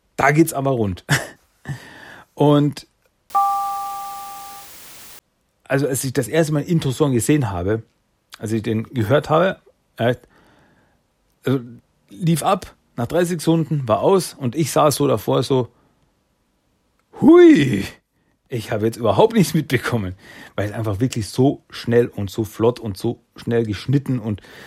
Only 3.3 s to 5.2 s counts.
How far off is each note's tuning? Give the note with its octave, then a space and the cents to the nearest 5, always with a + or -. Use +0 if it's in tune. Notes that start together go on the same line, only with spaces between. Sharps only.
G5 +30 D6 +0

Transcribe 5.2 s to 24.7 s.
also als ich das erste Mal Intro-Song gesehen habe, als ich den gehört habe, äh, also lief ab, nach 30 Sekunden war aus und ich saß so davor so, hui, ich habe jetzt überhaupt nichts mitbekommen, weil es einfach wirklich so schnell und so flott und so schnell geschnitten und